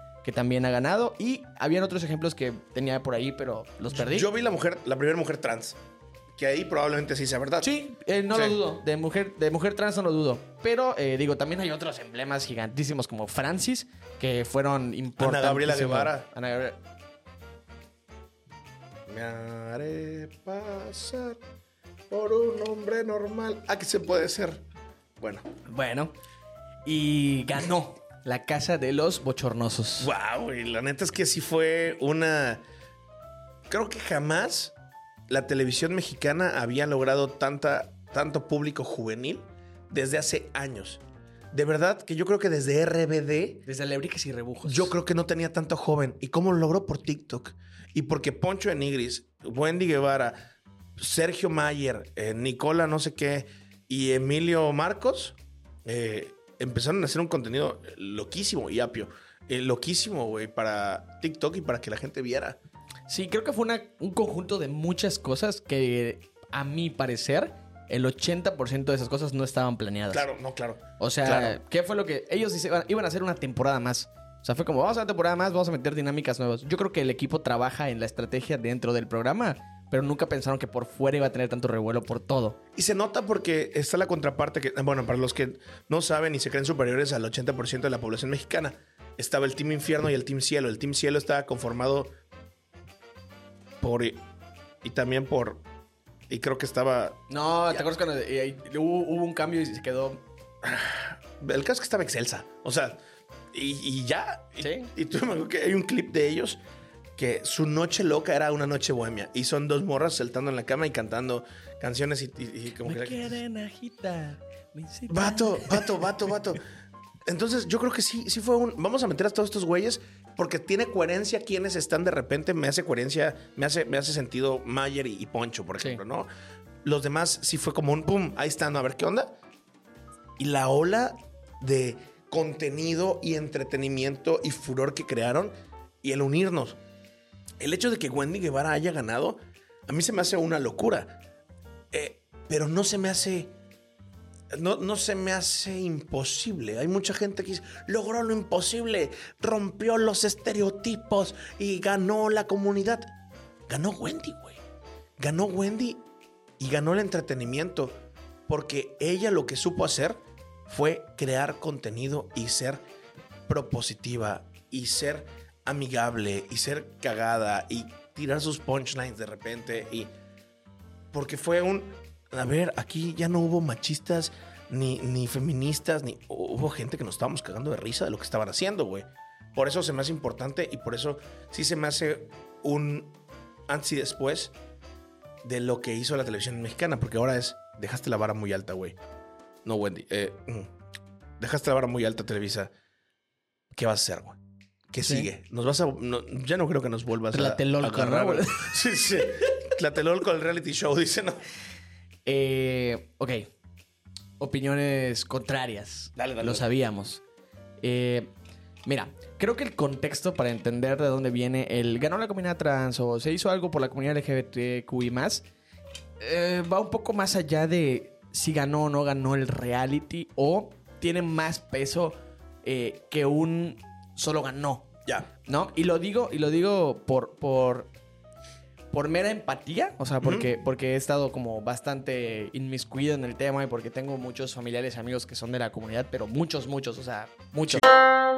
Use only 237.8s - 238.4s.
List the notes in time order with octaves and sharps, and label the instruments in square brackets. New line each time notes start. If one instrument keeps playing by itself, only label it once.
[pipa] C4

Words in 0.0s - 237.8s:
que también ha ganado, y habían otros ejemplos que tenía por ahí, pero los perdí. Yo vi la mujer, la primera mujer trans. Que ahí probablemente sí sea verdad. Sí, eh, no Sí. lo dudo. De mujer, de mujer trans no lo dudo. Pero eh, digo, también hay otros emblemas gigantísimos como Francis, que fueron importantes. Ana Gabriela Guevara. Ana Gabriela. Me haré pasar por un hombre normal. Ah, que se puede ser. Bueno. Bueno. Y ganó la casa de los bochornosos. Wow, y la neta es que sí fue una. Creo que jamás la televisión mexicana había logrado tanta, tanto público juvenil desde hace años. De verdad que yo creo que desde RBD Desde Alebrijes y Rebujos. yo creo que no tenía tanto joven. ¿Y cómo lo logró? Por TikTok. Y porque Poncho Enigris, Wendy Guevara, Sergio Mayer, eh, Nicola no sé qué y Emilio Marcos eh, empezaron a hacer un contenido loquísimo y apio. eh, loquísimo, güey, para TikTok y para que la gente viera. Sí, creo que fue una- un conjunto de muchas cosas que, a mi parecer, el 80% de esas cosas no estaban planeadas. Claro, no, claro. O sea, Claro. ¿qué fue lo que ellos iban- iban a hacer una temporada más? O sea, fue como, vamos a una temporada más, vamos a meter dinámicas nuevas. Yo creo que el equipo trabaja en la estrategia dentro del programa, pero nunca pensaron que por fuera iba a tener tanto revuelo por todo. Y se nota porque está la contraparte que, bueno, para los que no saben y se creen superiores al 80% de la población mexicana, estaba el Team Infierno y el Team Cielo. El Team Cielo estaba conformado por... Y también por... Y creo que estaba... No, ¿te acuerdas cuando eh, hubo, hubo un cambio y se quedó... El caso es que estaba Excelsa. O sea, y, y ya. Y, Sí. y tú me acuerdo que hay un clip de ellos que su noche loca era una noche bohemia. Y son dos morras saltando en la cama y cantando canciones y, y- y como que... quieren agitar. me. Vato, vato, vato, vato. Entonces, yo creo que sí, sí fue un. Vamos a meter a todos estos güeyes porque tiene coherencia quienes están de repente. Me hace coherencia, me hace, me hace sentido Mayer y, y Poncho, por Sí. ejemplo, ¿no? Los demás sí fue como un pum, ahí están, a ver qué onda. Y la ola de contenido y entretenimiento y furor que crearon y el unirnos. El hecho de que Wendy Guevara haya ganado, a mí se me hace una locura. Eh, pero no se me hace. No, no se me hace imposible. Hay mucha gente que dice, logró lo imposible, rompió los estereotipos y ganó la comunidad. Ganó Wendy, güey. Ganó Wendy y ganó el entretenimiento. Porque ella lo que supo hacer fue crear contenido y ser propositiva y ser amigable y ser cagada y tirar sus punchlines de repente y porque fue un a ver, aquí ya no hubo machistas ni, ni feministas ni hubo gente que nos estábamos cagando de risa de lo que estaban haciendo, güey. Por eso se me hace importante y por eso sí se me hace un antes y después de lo que hizo la televisión mexicana, porque ahora es dejaste la vara muy alta, güey. No, Wendy, eh, mm, dejaste la vara muy alta, Televisa. ¿Qué vas a hacer, güey? ¿Qué Sí. sigue? Nos vas a. no, ya no creo que nos vuelvas a. Tlatelolco, a agarrar, ¿no? Sí, sí. Tlatelolco, el reality show, dice, ¿no? Eh, ok. Opiniones contrarias. Dale, dale, Lo sabíamos. Eh, mira, creo que el contexto para entender de dónde viene el ganó la comunidad trans o se hizo algo por la comunidad LGBTQI más eh, va un poco más allá de si ganó o no ganó el reality o tiene más peso eh, que un solo ganó. Ya. ¿No? Y lo digo, y lo digo por, por, por mera empatía. O sea, porque, porque he estado como bastante inmiscuido en el tema y porque tengo muchos familiares y amigos que son de la comunidad, pero muchos, muchos, o sea, muchos.